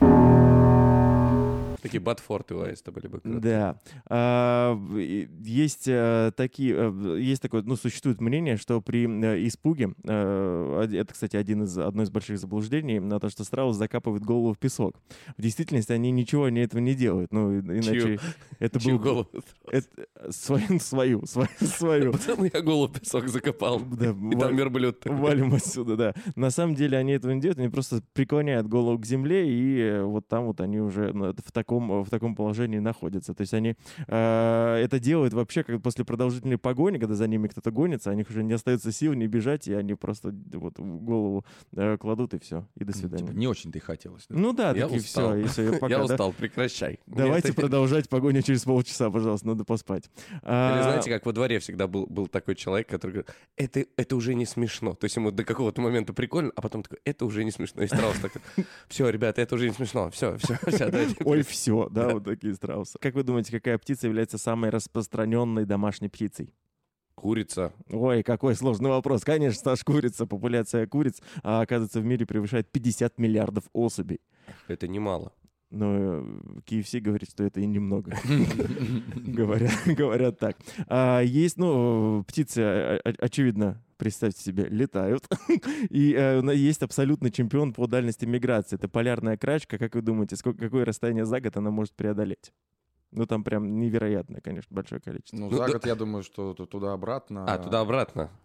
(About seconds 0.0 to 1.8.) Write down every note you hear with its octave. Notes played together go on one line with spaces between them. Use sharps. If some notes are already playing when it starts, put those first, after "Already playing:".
E2 B2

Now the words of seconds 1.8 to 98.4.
Такие Батфорты у Аиста были бы. Да. А, есть э, такие, э, есть такое, ну, существует мнение, что при э, испуге, это, кстати, один из, одно из больших заблуждений, на то, что страус закапывает голову в песок. В действительности они ничего они этого не делают. Ну, иначе? Это Чью был... голову? Это, свою, свою, свою, свою. Пацаны, я голову в песок закопал. Да, И там верблюд. Валим отсюда, да. На самом деле они этого не делают, они просто преклоняют голову к земле, и э, вот там вот они уже ну, в таком, в таком положении находятся. То есть они э, это делают вообще как после продолжительной погони, когда за ними кто-то гонится, у них уже не остается сил не бежать, и они просто вот голову э, кладут, и все, и до свидания. Типа, не очень-то и хотелось. да? Ну да, Я такие устал. все, и всё, и пока, Я да. устал, прекращай. Давайте продолжать погоню через полчаса, пожалуйста, надо поспать. А, Или знаете, как во дворе всегда был, был такой человек, который говорит, это, это уже не смешно. То есть ему до какого-то момента прикольно, а потом такой, это уже не смешно. И страус такой, все, ребята, это уже не смешно. Все, все, все. Ой, все, да, вот такие страусы. Как вы думаете, какая птица является самой распространенной домашней птицей? Курица. Ой, какой сложный вопрос. Конечно, Саш, курица, популяция куриц, а, оказывается, в мире превышает 50 миллиардов особей. Это немало. Но э, KFC говорит, что это и немного. Говорят, говорят так. А, Есть, ну, птицы, очевидно, представьте себе, летают. И э, есть абсолютный чемпион по дальности миграции. Это полярная крачка. Как вы думаете, сколько, какое расстояние за год она может преодолеть? Ну, там прям невероятное, конечно, большое количество. Ну, Ну, за год, я думаю, что туда-обратно. А, туда-обратно.